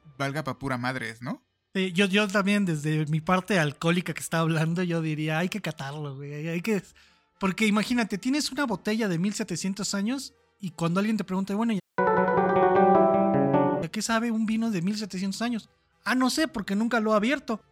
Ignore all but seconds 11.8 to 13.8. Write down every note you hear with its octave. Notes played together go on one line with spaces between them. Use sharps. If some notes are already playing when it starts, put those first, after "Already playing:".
F#3 B4
A4
F#3 B4
B4
F#3 G4
G4
F#3
F#4
G3 G4
G3 E4
G3
C#3
F#3 D4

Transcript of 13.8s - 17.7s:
a qué sabe un vino de 1700 años? Ah, no sé, porque nunca lo he abierto.